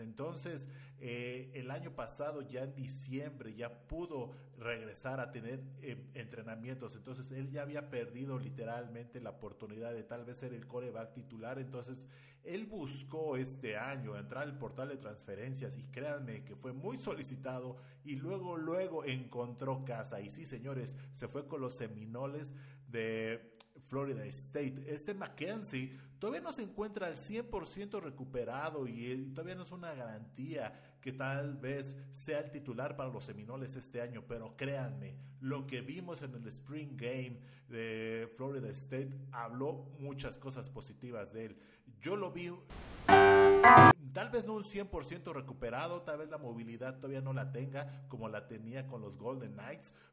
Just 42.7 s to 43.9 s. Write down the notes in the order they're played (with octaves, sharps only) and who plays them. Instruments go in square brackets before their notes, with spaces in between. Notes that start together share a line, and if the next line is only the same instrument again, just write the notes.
[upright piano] G2 G4
[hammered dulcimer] A#3 B3 [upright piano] F#5 C6 B6
[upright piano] A2 C3